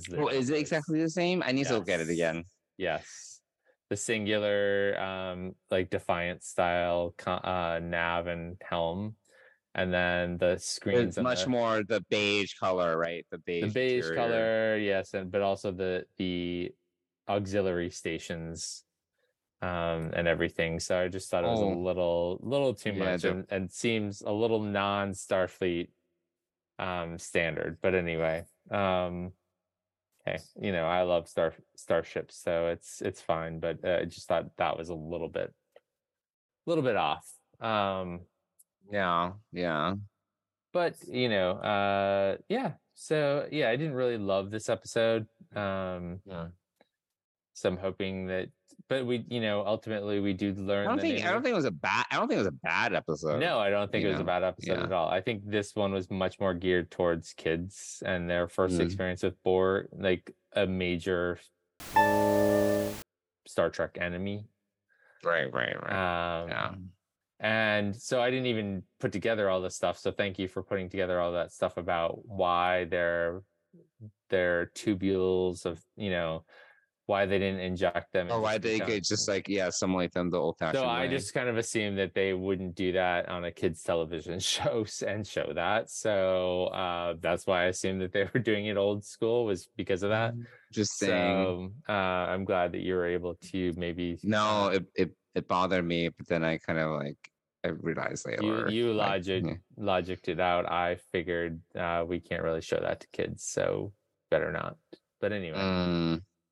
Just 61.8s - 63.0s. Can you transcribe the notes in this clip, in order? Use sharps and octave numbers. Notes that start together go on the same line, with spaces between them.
G#2 D5 A5